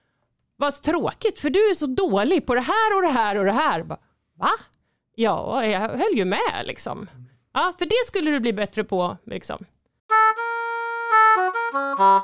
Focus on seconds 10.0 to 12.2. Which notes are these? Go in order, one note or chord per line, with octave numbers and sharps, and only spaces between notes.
A4
A#4
A4
F#4
A#4
C#4
G3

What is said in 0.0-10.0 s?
Vad tråkigt, för du är så dålig på det här och det här och det här. Bara, Va? Ja, jag höll ju med liksom. Ja, för det skulle du bli bättre på liksom.